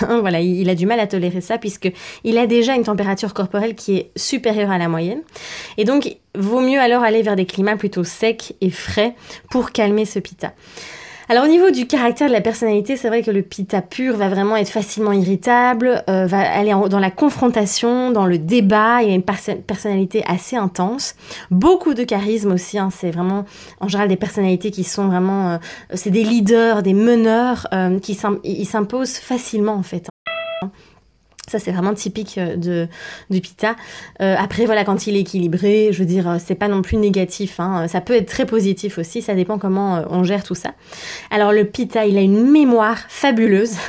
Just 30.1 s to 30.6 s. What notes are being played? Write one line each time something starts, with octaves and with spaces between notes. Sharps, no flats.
E5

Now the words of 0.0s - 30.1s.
voilà, il, a du mal à tolérer ça puisque il a déjà une température corporelle qui est supérieure à la moyenne. Et donc, vaut mieux alors aller vers des climats plutôt secs et frais pour calmer ce pita. Alors au niveau du caractère de la personnalité, c'est vrai que le pita pur va vraiment être facilement irritable, euh, va aller dans la confrontation, dans le débat, il a une personnalité assez intense, beaucoup de charisme aussi, hein, c'est vraiment en général des personnalités qui sont vraiment, euh, c'est des leaders, des meneurs, euh, qui s'imposent facilement en fait.